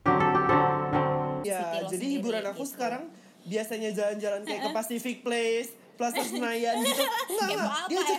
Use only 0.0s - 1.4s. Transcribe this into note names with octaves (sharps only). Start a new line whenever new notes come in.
D3 F#3 C4 G4
A4
G4
D3 F#3 C4 A4
D3 F#3 C4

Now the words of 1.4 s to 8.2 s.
Iya, lo jadi sendiri, hiburan aku gitu. sekarang biasanya jalan-jalan kayak ke Pacific Place, Plaza Senayan gitu. Enggak, enggak. apa Dia ajak ya?